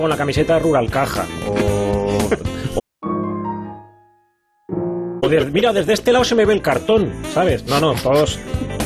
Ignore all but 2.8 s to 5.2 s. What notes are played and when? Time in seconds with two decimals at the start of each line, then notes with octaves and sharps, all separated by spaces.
3.02 A#1 G#2 D#3 C#6
3.23 C6
3.45 A#5
3.64 G#5
4.69 A#1 A#2 F#3